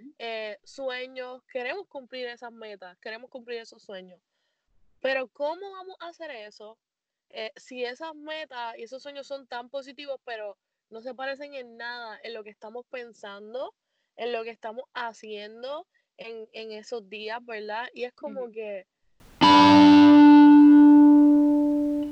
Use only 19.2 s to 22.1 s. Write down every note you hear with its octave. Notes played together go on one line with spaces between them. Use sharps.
D4 B5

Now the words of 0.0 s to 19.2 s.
eh, sueños, queremos cumplir esas metas, queremos cumplir esos sueños. Pero ¿cómo vamos a hacer eso eh, si esas metas y esos sueños son tan positivos, pero no se parecen en nada en lo que estamos pensando, en lo que estamos haciendo en, esos días, ¿verdad? Y es como que